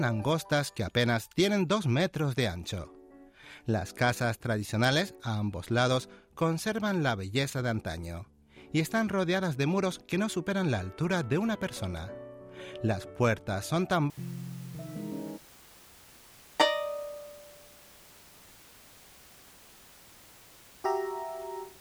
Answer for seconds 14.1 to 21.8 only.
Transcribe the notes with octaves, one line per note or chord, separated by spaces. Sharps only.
C3 F3
D#3 E5
E3 G#3 D#4
C#4
D5 D#5 A#5
F#4 G4 E5 A#5